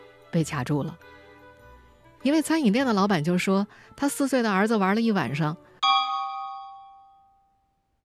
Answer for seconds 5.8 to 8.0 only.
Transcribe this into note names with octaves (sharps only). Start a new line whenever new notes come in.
G5 C#6 D#6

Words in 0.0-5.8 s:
被卡住了。一位餐饮店的老板就说，他四岁的儿子玩了一晚上，